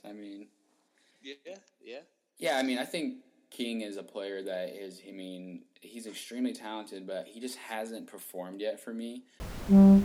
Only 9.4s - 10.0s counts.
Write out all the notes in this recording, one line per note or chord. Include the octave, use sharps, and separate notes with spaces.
G3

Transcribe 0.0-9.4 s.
I mean, yeah, yeah, yeah. I mean, I think King is a player that is. I mean, he's extremely talented, but he just hasn't performed yet for me.